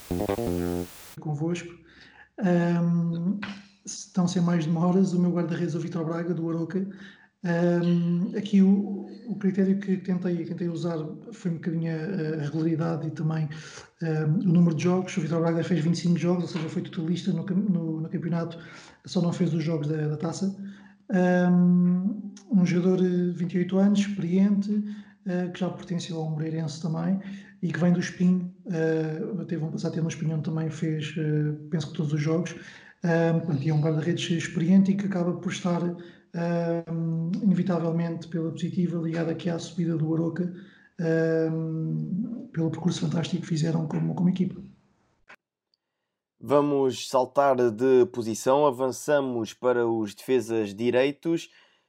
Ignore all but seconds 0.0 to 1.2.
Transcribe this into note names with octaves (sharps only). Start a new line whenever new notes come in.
F2
G#2
G2
A#2
F2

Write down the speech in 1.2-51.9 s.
convosco. Um, então, sem mais demoras, o meu guarda-redes é o Vitor Braga, do Aroca. Um, aqui o, o critério que tentei, tentei usar foi um bocadinho a, a regularidade e também um, o número de jogos. O Vitor Braga fez 25 jogos, ou seja, foi totalista no, no, no campeonato, só não fez os jogos da, da taça. Um, um jogador de 28 anos, experiente, uh, que já pertence ao Moreirense também e que vem do Espinho. Uh, teve um passado no Espinho onde também fez, uh, penso que todos os jogos. Um, é um guarda-redes experiente e que acaba por estar um, inevitavelmente pela positiva, ligada aqui à subida do Aroca, um, pelo percurso fantástico que fizeram como, como equipa. Vamos saltar de posição, avançamos para os defesas direitos.